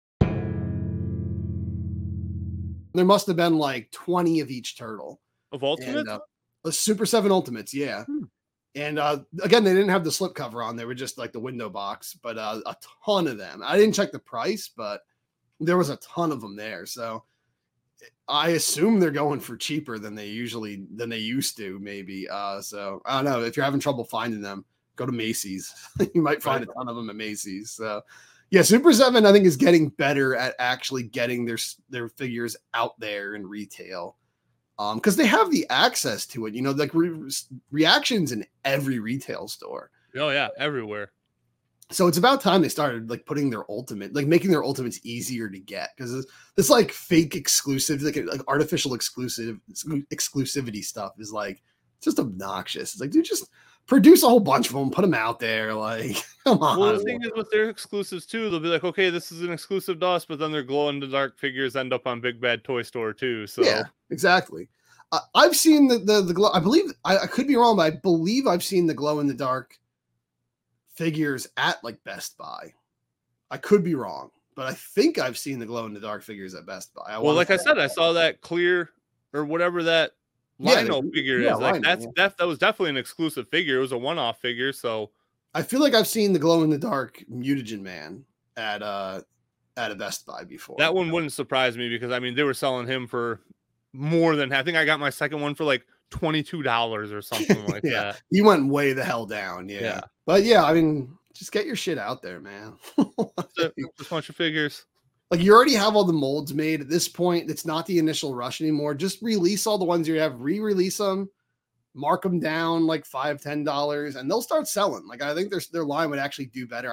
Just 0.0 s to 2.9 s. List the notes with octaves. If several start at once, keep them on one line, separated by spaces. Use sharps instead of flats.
F2 G#2 C3 E3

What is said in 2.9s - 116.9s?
There must have been like 20 of each turtle. Of Ultimate? And, uh, the Super 7 Ultimates, yeah. Hmm. And uh, again, they didn't have the slip cover on. They were just like the window box, but uh, a ton of them. I didn't check the price, but there was a ton of them there. So I assume they're going for cheaper than they usually than they used to, maybe. Uh, so I don't know. If you're having trouble finding them, go to Macy's. you might find a ton of them at Macy's. So yeah, Super Seven I think is getting better at actually getting their their figures out there in retail. Um, because they have the access to it, you know, like re- reactions in every retail store. Oh yeah, everywhere so it's about time they started like putting their ultimate like making their ultimates easier to get because this, this like fake exclusive like, like artificial exclusive exclusivity stuff is like just obnoxious it's like dude just produce a whole bunch of them put them out there like come on well the thing is with their exclusives too they'll be like okay this is an exclusive dust but then their glow in the dark figures end up on big bad toy store too so yeah exactly uh, i've seen the the, the glow i believe I, I could be wrong but i believe i've seen the glow in the dark figures at like Best Buy. I could be wrong, but I think I've seen the glow in the dark figures at Best Buy. I well, like I said, I saw that clear or whatever that Lion-O yeah, figure yeah, is. Like Lion-O, that's yeah. that that was definitely an exclusive figure. It was a one-off figure, so I feel like I've seen the glow in the dark mutagen man at uh at a Best Buy before. That one wouldn't surprise me because I mean they were selling him for more than I think I got my second one for like $22 or something like yeah, that. You went way the hell down. Yeah. yeah. But yeah, I mean, just get your shit out there, man. just a bunch of figures. Like you already have all the molds made at this point. It's not the initial rush anymore. Just release all the ones you have, re-release them, mark them down like five, ten dollars, and they'll start selling. Like I think their their line would actually do better.